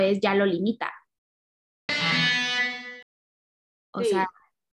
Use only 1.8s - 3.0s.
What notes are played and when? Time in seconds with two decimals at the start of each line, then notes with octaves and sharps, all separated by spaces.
1.90 D4
2.01 E3
2.12 B3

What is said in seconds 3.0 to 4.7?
O sea,